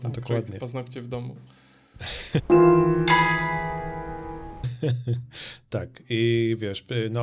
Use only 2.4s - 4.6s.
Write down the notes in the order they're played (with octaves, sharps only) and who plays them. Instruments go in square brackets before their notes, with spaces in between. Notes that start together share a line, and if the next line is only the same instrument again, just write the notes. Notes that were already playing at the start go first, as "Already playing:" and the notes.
[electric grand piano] D#3 E3 E7 [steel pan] F4
[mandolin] G#4 B5